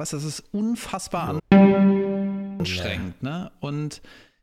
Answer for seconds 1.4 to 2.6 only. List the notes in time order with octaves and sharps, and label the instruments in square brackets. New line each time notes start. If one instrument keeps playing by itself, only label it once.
[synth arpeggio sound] G3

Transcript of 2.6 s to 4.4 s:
anstrengend. Ne? Und